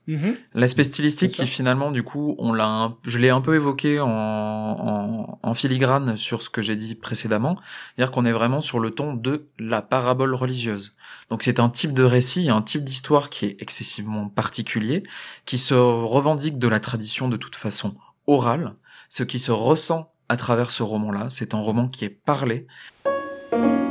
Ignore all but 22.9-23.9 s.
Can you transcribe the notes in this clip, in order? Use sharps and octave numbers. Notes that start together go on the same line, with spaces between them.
C#5
A#3
C#4